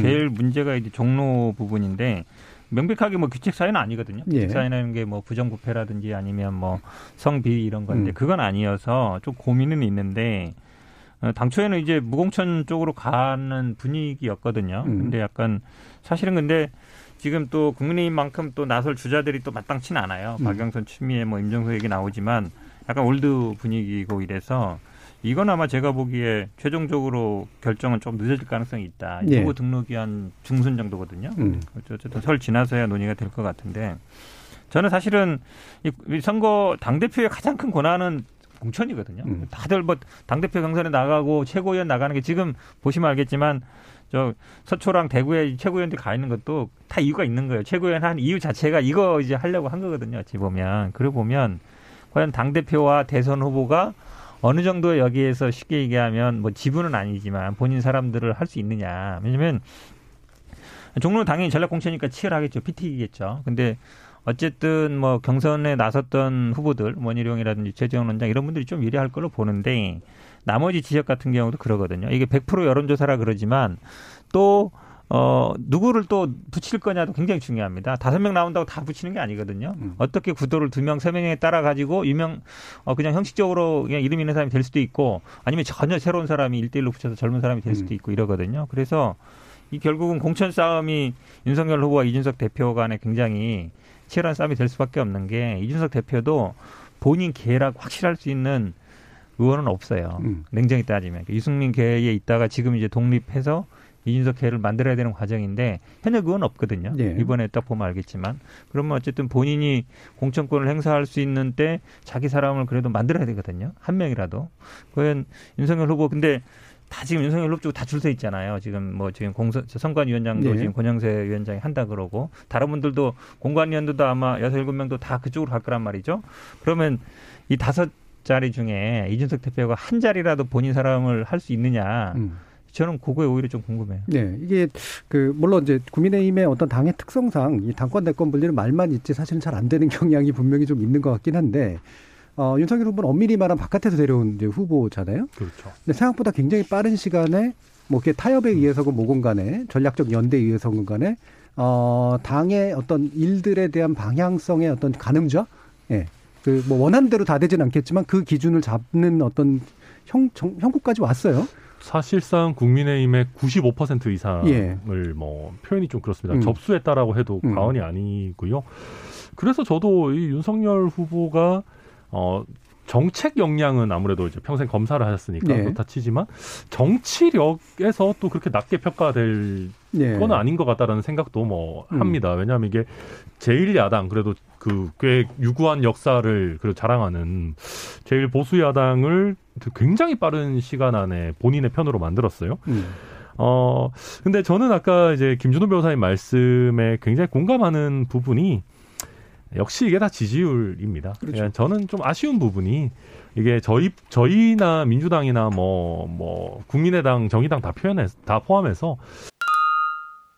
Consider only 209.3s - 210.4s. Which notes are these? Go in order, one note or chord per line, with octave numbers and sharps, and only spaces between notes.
F6
D#6
F6